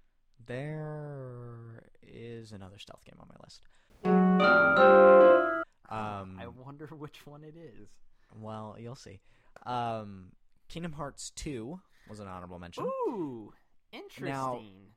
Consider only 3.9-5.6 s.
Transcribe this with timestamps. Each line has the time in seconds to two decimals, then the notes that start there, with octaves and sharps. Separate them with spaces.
4.05 F#3 G#3 F#4
4.40 F2 A2 D5 D#6 F6
4.77 G3 D4 F4 C5 E6
5.20 E4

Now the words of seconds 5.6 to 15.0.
Um, I wonder which one it is. well, you'll see. Um, Kingdom Hearts 2 was an honorable mention. Ooh, Interesting.